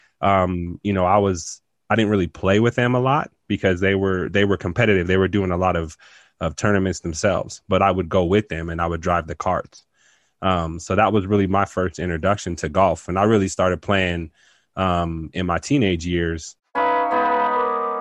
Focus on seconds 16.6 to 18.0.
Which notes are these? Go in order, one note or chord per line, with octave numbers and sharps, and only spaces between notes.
C#4 D#4 B4 E5 F5
G#3 B3 D#4 B4
A#4 D6